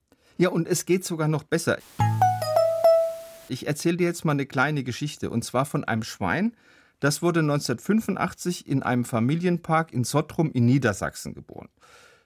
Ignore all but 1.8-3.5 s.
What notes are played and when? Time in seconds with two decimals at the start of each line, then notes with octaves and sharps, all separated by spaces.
1.99 A2 E3 G#5
2.22 F#5
2.42 D#5
2.56 E5
2.84 E5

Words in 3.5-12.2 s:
Ich erzähle dir jetzt mal eine kleine Geschichte, und zwar von einem Schwein. Das wurde 1985 in einem Familienpark in Sottrum in Niedersachsen geboren.